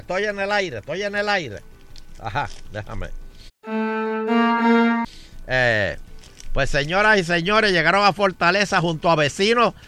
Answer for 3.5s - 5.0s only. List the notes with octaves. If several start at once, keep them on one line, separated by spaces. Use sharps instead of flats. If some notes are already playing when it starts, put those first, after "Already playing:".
A3
A#3
A#3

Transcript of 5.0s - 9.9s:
Eh, pues señoras y señores, llegaron a Fortaleza junto a vecinos